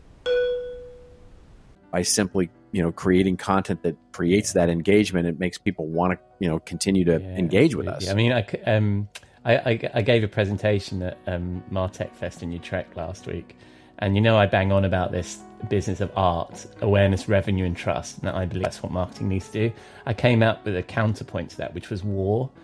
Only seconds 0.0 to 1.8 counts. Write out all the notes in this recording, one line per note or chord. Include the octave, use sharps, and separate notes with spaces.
B4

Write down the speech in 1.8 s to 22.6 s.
by simply you know creating content that creates that engagement. It makes people want to you know continue to Yeah, engage with absolutely. us. I mean, I, um, I, I, I gave a presentation at um, Martech Fest in Utrecht last week, and you know I bang on about this business of art, awareness, revenue, and trust, and I believe that's what marketing needs to do. I came up with a counterpoint to that, which was war.